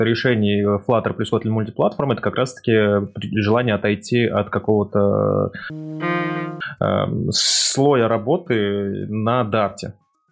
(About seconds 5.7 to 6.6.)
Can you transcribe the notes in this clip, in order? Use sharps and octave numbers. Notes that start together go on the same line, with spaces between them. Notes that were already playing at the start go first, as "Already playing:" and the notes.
Already playing: D#3
F3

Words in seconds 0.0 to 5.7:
решений Flutter плюс Kotlin мультиплатформ, это как раз-таки желание отойти от какого-то